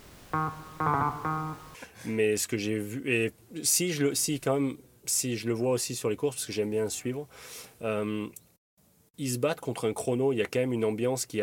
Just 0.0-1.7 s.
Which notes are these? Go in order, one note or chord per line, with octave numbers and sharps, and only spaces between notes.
D#3
D#3
D3
C#3
D3
D#3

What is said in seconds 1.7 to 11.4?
mais ce que j'ai vu, et si je le, si quand même, si je le vois aussi sur les courses, parce que j'aime bien suivre, euh, ils se battent contre un chrono, il y a quand même une ambiance qui est